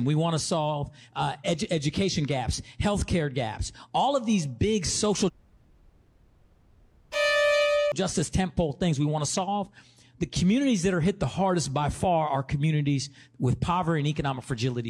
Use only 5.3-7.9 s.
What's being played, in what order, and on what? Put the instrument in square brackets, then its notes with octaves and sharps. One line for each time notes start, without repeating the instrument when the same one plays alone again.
[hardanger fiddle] D5 D#5